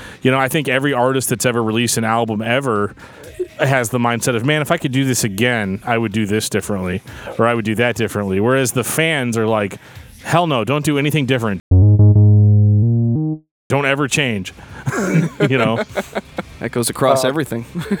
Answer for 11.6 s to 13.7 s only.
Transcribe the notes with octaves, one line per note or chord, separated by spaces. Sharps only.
F#2
G#2
G#2
G#2
A#2
D#3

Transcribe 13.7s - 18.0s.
Don't ever change. you know. That goes across Uh, everything.